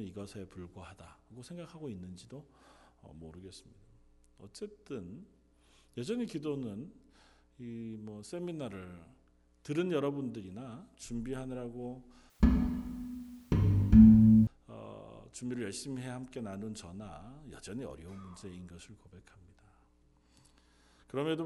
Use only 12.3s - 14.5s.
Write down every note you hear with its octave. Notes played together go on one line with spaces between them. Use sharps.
B3
G1
A2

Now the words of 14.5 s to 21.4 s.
어, 준비를 열심히 해 함께 나눈 저나 여전히 어려운 문제인 것을 고백합니다. 그럼에도